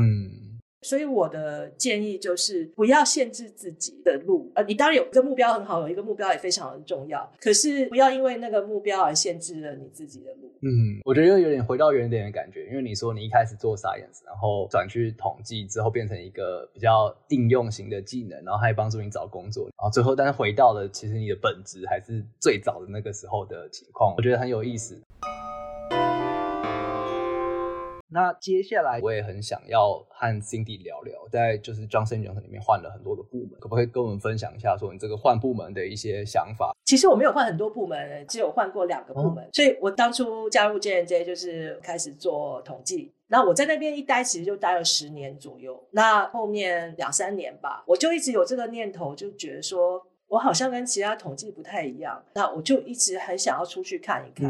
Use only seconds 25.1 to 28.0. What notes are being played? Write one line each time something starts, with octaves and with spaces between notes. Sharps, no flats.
A3 D5 F#5 D#6
C3 D#4 F4 B4 E5 F5 B5
D4 G4
A2 C5
F4 G5